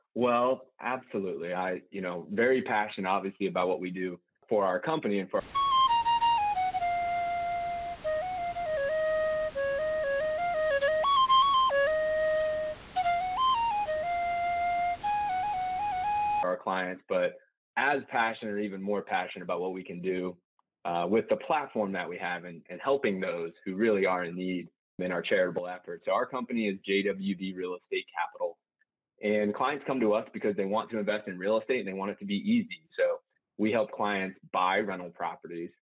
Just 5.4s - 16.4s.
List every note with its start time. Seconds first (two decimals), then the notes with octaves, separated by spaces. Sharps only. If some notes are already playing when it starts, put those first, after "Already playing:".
5.55 C#6
5.71 C6
5.88 A#5
6.05 A#5
6.21 A#5
6.38 G#5
6.55 F#5
6.73 F#5
6.80 F5
8.04 D#5
8.22 F#5
8.38 F5
8.55 F5
8.66 D#5
8.77 C#5
8.89 D#5
9.55 C#5
9.79 D#5
10.04 C#5
10.20 D#5
10.38 F5
10.54 D#5
10.71 C#5
10.81 C#5
10.88 D#5
11.04 C#6
11.16 C6
11.28 C6
11.42 C#6
11.54 C6
11.70 C#5
11.87 D#5
12.96 F#5
13.04 F5
13.20 F#5
13.37 C6
13.54 A#5
13.71 G#5
13.87 D#5
14.03 F5
15.03 G#5
15.29 F#5
15.43 G#5
15.53 F#5
15.79 G#5
15.92 F#5
16.04 G#5